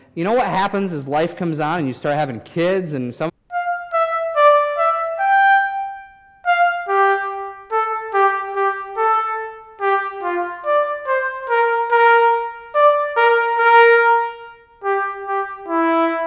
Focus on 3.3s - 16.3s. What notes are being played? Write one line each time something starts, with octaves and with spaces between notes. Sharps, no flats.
F5
E5
D5
E5
G5
F5
G4
A4
G4
G4
A4
G4
F4
D5
C5
A#4
A#4
D5
A#4
A#4
G4
G4
E4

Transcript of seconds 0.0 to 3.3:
you know what happens as life comes on and you start having kids, and some